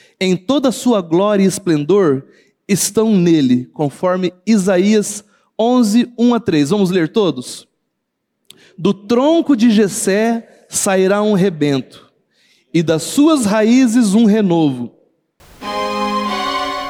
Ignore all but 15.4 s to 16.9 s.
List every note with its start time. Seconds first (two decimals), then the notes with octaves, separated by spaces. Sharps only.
15.61 G#3 C4 D#5 G#5 C6
16.27 C#4 G4 D5 F#5 C6 C#6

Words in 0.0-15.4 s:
em toda a sua glória e esplendor, estão nele, conforme Isaías 11, 1 a 3. Vamos ler todos? Do tronco de Jessé sairá um rebento, e das suas raízes um renovo.